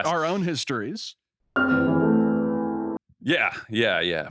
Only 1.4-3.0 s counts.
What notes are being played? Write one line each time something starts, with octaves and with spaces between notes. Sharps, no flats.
C4 F6
E2
E3
A3